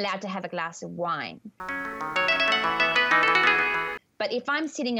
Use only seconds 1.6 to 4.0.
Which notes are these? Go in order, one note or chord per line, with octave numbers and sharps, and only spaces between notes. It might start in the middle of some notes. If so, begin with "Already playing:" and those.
Already playing: F#3
C#4
A3
D#3
F#3 C#5
E5
C#4
E5
A3 F#5
E3
B3 E5
B3 B4
E3 D#4
E3 A4
F#4
B3 G#4
B3
E3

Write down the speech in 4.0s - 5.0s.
But if I'm sitting